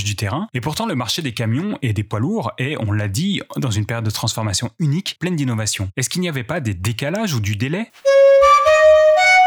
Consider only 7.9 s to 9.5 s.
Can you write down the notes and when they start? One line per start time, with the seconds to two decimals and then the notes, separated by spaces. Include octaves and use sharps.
8.05 C#5
8.41 D6
8.65 D#5
9.16 F#5